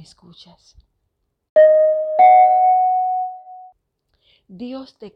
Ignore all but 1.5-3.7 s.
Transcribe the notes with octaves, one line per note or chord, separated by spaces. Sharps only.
D#5
F#5